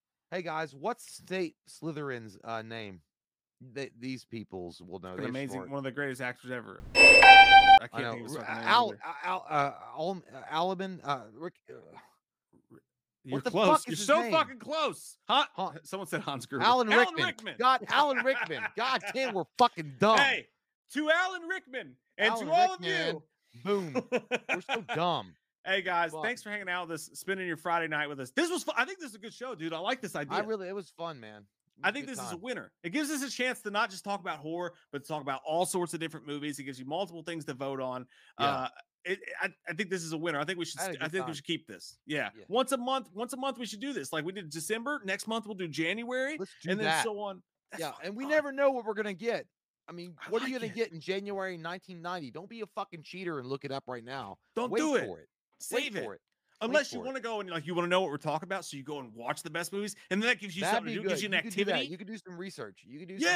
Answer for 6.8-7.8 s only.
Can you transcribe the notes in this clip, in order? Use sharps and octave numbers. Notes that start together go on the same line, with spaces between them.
E7
G5